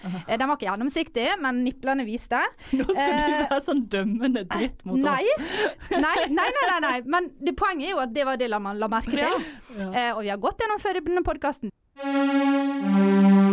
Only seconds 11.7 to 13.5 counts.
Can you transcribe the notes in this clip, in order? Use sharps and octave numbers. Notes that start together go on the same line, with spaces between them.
C#4
G3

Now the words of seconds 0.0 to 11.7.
Eh, den var ikke gjennomsiktig, men niplene viste. Nå skal du Eh, være sånn dømmende dritt mot Nei. oss. nei, nei, nei, nei, nei. Men det poenget er jo at det var det man la merke til. Eh, og vi har gått gjennom før denne podkasten.